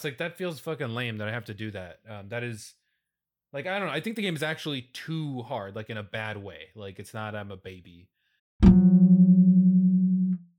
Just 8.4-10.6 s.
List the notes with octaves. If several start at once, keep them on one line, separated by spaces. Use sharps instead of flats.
F3 F#3